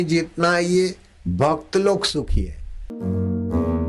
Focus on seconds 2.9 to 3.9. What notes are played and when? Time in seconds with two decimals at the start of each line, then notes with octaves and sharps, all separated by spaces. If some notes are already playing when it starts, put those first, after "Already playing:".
Already playing: A#3 D#4
3.00 F#2 A#3
3.26 A#3
3.52 E2 C#3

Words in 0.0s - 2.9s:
जितना ये भक्त लोग सुखी है।